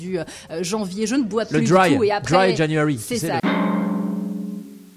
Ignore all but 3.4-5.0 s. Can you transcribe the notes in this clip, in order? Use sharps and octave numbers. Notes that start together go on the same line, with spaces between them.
F#3 G#3 C#4 D4 C5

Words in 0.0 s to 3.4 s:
du euh, janvier. Je ne bois plus Le dry, du tout et après dry January. c'est ça.